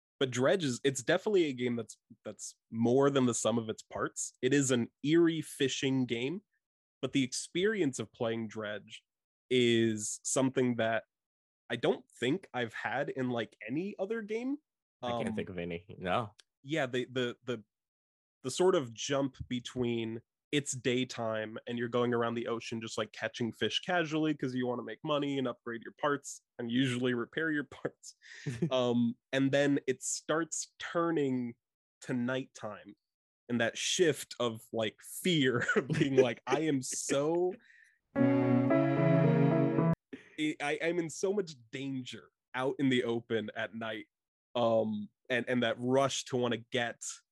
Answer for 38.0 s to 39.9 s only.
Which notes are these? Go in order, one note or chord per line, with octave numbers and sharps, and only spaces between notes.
B2 C#4
C#4
C#3 E4
E3
A#3
E4
E3